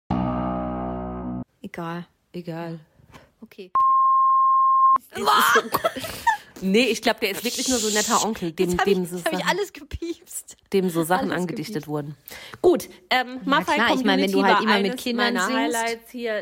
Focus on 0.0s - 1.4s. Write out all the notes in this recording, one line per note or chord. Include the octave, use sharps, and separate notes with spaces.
B1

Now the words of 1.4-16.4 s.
Egal. Egal. Okay. Nee, ich glaube, der ist wirklich nur so ein netter Onkel, dem, Jetzt dem, ich, so Sachen, alles gepiepst. dem so Sachen alles angedichtet gepiepst. wurden. Gut, ähm, Maffei klar, ich meine, wenn du halt immer mit Kindern singst. Highlights hier.